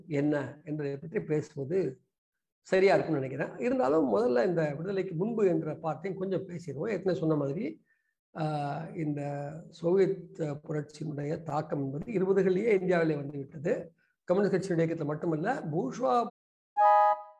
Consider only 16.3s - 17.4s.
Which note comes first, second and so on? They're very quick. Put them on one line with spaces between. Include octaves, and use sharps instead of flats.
G#5 D#5 B5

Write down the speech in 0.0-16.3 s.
என்ன என்பதை பற்றி பேசுவது சரியா இருக்கும்னு நினைக்கிறேன். இருந்தாலும் முதல்ல இந்த விடுதலைக்கு முன்பு என்ற பார்த்தையும் கொஞ்சம் பேசிடுவோம். ஏற்கனவே சொன்ன மாதிரி ஆஹ், இந்த சோவியத் புரட்சியினுடைய தாக்கம் என்பது இருபதுகளிலேயே இந்தியாவிலே வந்து விட்டது கம்யூனிஸ்ட் கட்சியுடைய இயக்கத்தில் மட்டுமல்ல பூர்ஷ்வா